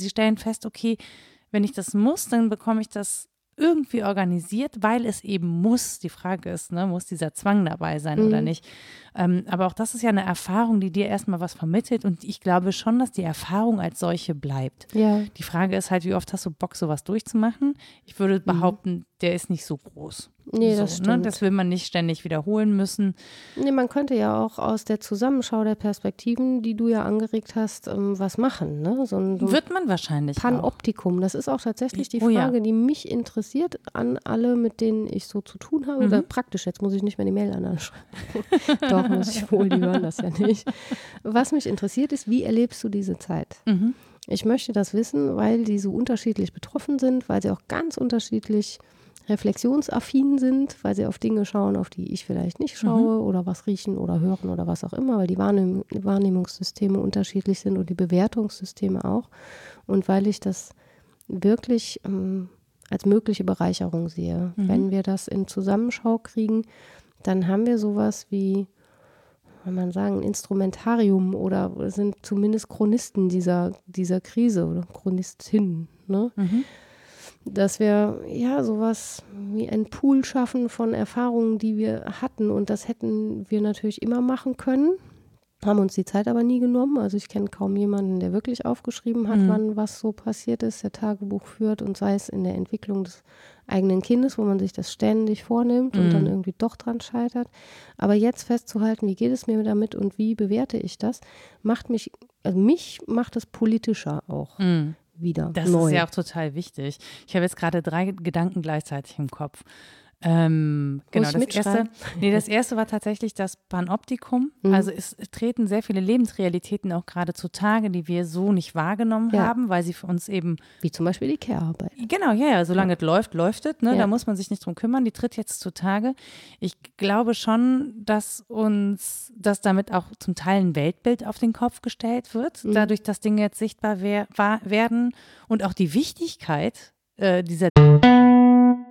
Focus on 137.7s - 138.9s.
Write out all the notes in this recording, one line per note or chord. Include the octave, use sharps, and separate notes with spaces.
D3
B3